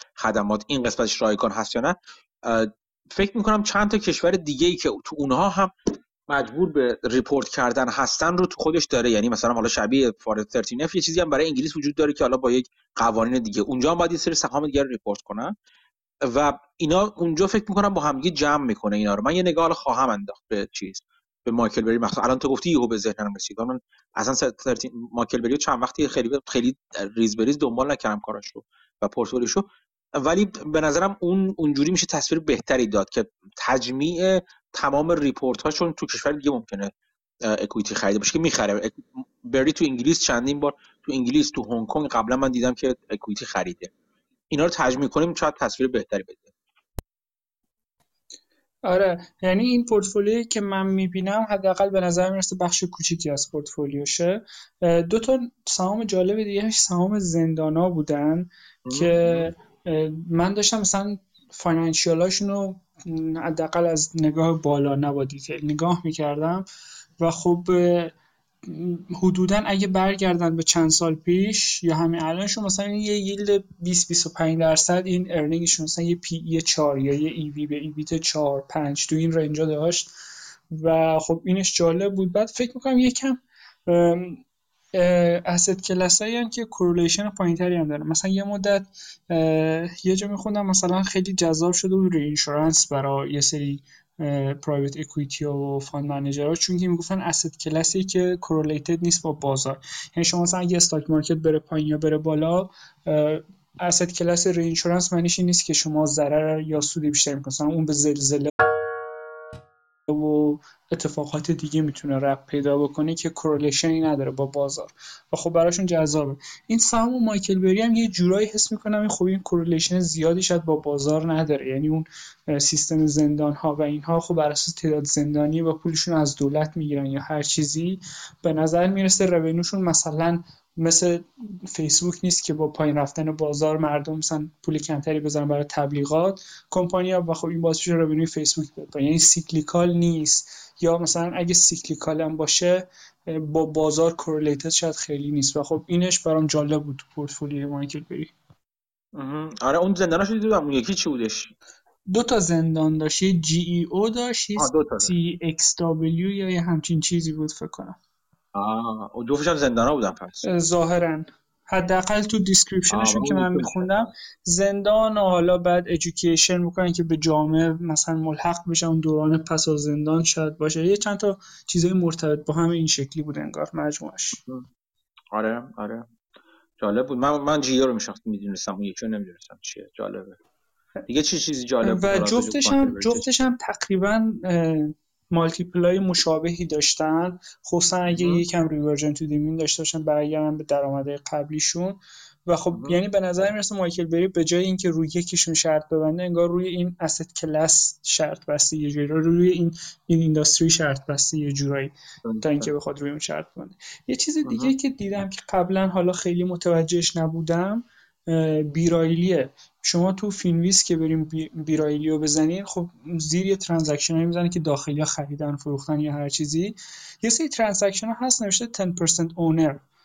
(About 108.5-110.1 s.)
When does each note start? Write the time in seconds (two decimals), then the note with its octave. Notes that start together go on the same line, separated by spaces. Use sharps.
108.59 A#4 D#5 F#5 C#6 F6 G#6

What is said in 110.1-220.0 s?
و اتفاقات دیگه می‌تونه ربط پیدا بکنه که correlation ی نداره با بازار. و خب براشون جذابه. این سهام و مایکل بری هم یه جورایی حس می‌کنم این خب این correlation زیادی شاید با بازار نداره. یعنی اون سیستم زندان ها و اینها خب بر اساس تعداد زندانی و پولشون از دولت می‌گیرن یا هر چیزی به نظر می‌رسه revenue شون مثلا مثل فیسبوک نیست که با پایین رفتن بازار مردم مثلا پول کمتری بذارن برای تبلیغات. کمپانیا و خب این باعث میشه revenue ی فیسبوک بده یعنی cyclical نیست. یا مثلا اگه cyclical هم باشه با بازار correlated شاید خیلی نیست. و خب اینش برام جالب بود تو پورتفولیوی مایکل بری آره اون زنداناشو دیدم. اون یکی چی بودش؟ دو تا زندان داشت. یه GEO داشت CXW یا یه همچین چیزی بود فکر کنم. آه جفتش هم زندانا بودن پس. ظاهرا. حداقل تو description شون که من میخوندم زندان و حالا بعد education می‌کنن که به جامعه مثلا ملحق بشن اون دوران پس از زندان شاید باشه. یه چند تا چیزای مرتبط با هم این شکلی بود انگار مجموعش. آره آره. جالب بود. من من GEO رو میشناختم می‌دونستم. اون یکی رو نمی‌دونستم چیه. جالبه. دیگه چی چیزی جالب و جفتش هم جفتش هم تقریبا multiple ای مشابهی داشتن. خصوصا اگه یکم reversion to the mean داشته باشن برگردن به درآمده قبلیشون. و خب یعنی به نظر می‌رسه مایکل بری به جای اینکه روی یکیشون شرط ببنده انگار روی این asset class شرط بسته یه جوری روی این این industry شرط بسته یه جورایی. تا اینکه بخواد روی اون شرط ببنده. یه چیز دیگه که دیدم که قبلا حالا خیلی متوجهش نبودم B. Riley ه. شما تو Finviz که بریم B. Riley رو بزنین خب زیر یه transaction هایی می‌زنه که داخلی خریدن فروختن یا هر چیزی. یه سری transaction هست نوشته 10% owner